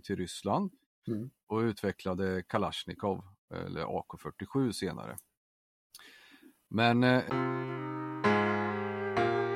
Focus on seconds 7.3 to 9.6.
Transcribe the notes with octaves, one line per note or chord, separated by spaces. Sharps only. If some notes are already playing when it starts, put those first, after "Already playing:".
C3 F4
F4
D#4
G#2 G#3 F4
G4
A#2 A#3